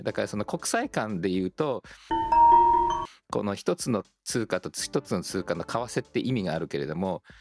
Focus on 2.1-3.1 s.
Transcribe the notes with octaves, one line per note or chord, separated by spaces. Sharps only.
E4
A#5
F4
F4
C#6